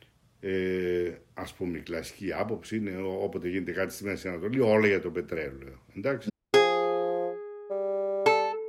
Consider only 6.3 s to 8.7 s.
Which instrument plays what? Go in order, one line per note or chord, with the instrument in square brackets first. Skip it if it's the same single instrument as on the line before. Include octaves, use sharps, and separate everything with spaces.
[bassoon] F3 [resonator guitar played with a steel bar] G#4
[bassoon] G3
[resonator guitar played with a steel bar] A4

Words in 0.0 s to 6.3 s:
Ε, ας πούμε η κλασική άποψη είναι όποτε γίνεται κάτι στη Μέση Ανατολή όλα για το πετρέλαιο. Εντάξει.